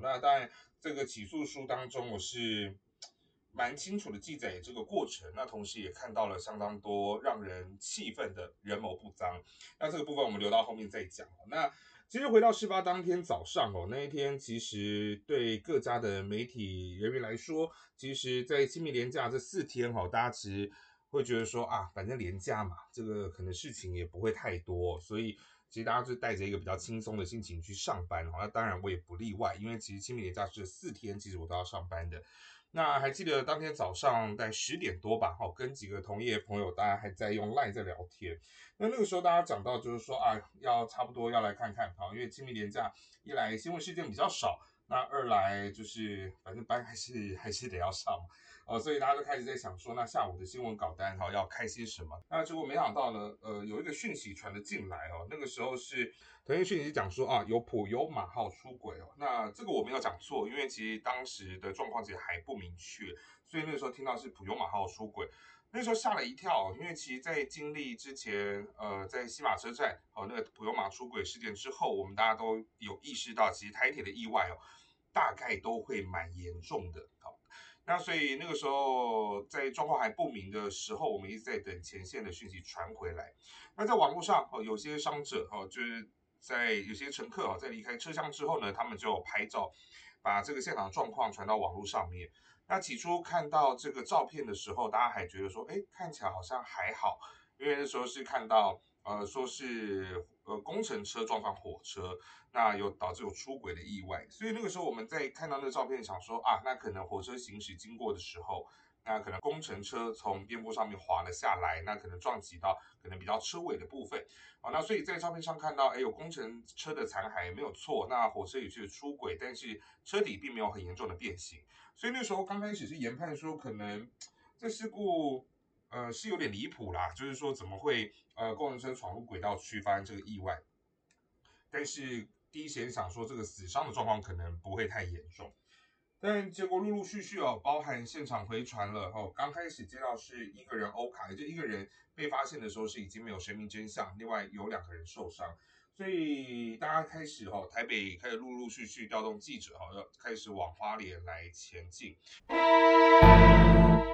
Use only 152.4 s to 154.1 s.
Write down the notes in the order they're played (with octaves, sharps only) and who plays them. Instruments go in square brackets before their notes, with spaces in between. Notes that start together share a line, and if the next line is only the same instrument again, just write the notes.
[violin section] E4 A#4
[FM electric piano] G1 A5 [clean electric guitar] E3 F3 A3